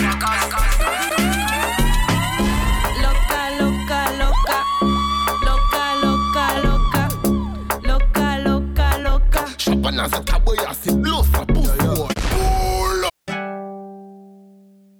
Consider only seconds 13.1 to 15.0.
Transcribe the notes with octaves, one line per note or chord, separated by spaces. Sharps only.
G3 E5 F#5 G#5